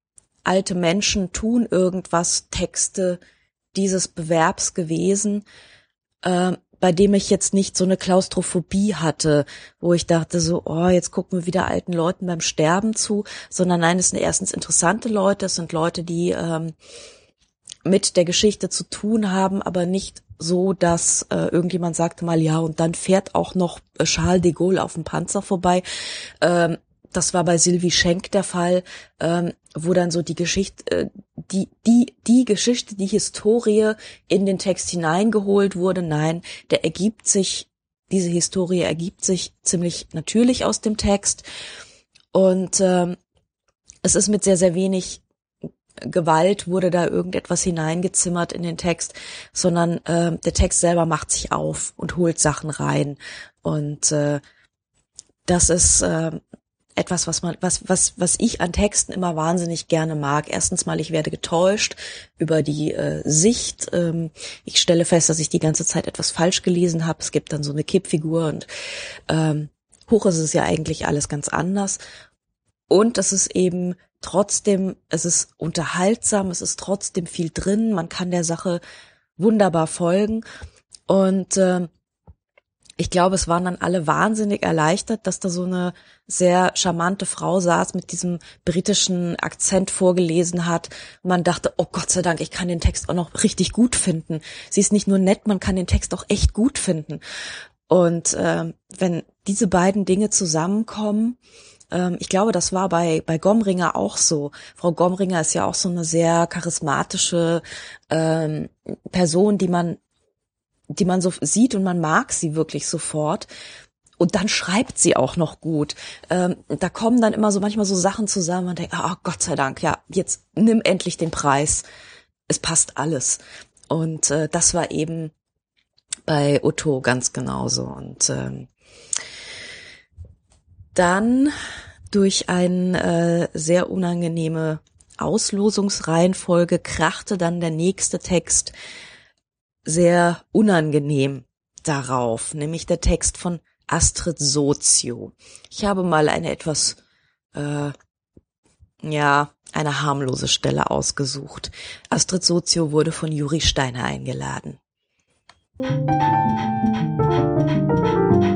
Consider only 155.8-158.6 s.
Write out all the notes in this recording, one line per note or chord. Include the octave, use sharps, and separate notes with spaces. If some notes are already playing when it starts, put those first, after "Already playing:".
Already playing: C4
D3
D#4 G5
A5
A2
G5
A3
A3
A3
D#3
D2 A4
F4
D2 D4
D3 D#4
G3
A#1 A#4
A4
F3 G4
G2 F4